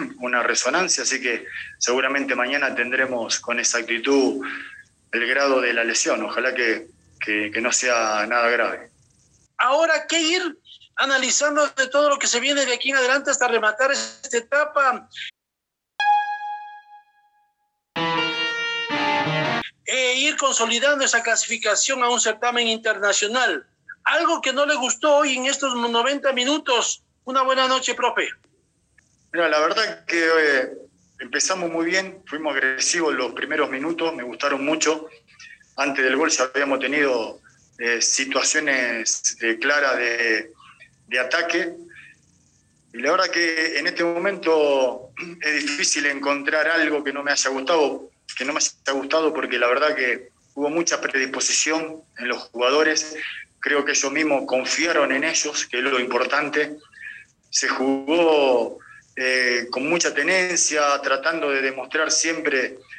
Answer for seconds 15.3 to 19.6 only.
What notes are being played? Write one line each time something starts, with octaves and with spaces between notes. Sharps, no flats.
G#5
E3
A#4
D4 G#4
D#3
A#3 F#4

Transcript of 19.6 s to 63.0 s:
e ir consolidando esa clasificación a un certamen internacional. Algo que no le gustó hoy en estos 90 minutos. Una buena noche, profe. Mira, la verdad que eh, empezamos muy bien, fuimos agresivos los primeros minutos, me gustaron mucho. Antes del gol ya habíamos tenido eh, situaciones claras de, de ataque. Y la verdad que en este momento es difícil encontrar algo que no me haya gustado, que no me haya gustado porque la verdad que hubo mucha predisposición en los jugadores. Creo que ellos mismos confiaron en ellos, que es lo importante. Se jugó eh, con mucha tenencia, tratando de demostrar siempre